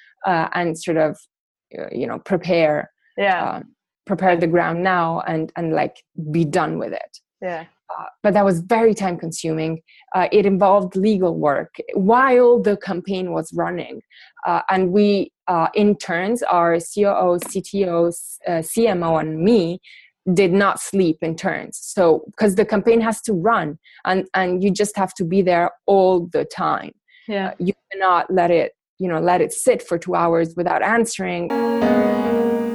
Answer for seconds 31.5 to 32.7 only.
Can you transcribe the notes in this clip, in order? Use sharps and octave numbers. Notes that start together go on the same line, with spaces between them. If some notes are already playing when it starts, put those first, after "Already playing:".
Already playing: A#3 C#4
G#3 B3
A#3